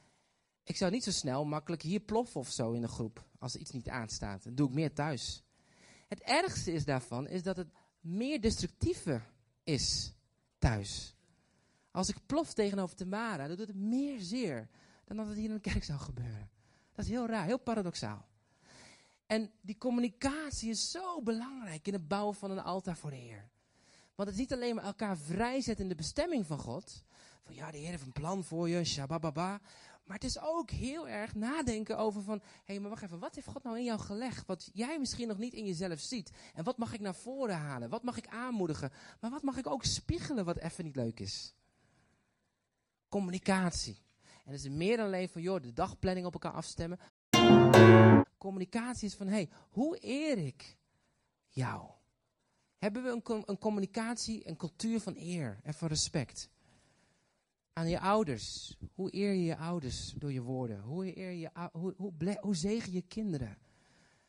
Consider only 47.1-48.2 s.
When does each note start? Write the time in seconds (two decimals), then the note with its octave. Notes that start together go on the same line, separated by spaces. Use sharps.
47.33 F#1 F4
47.49 C3
47.74 A2 F4 F#4 C#5
48.11 F#2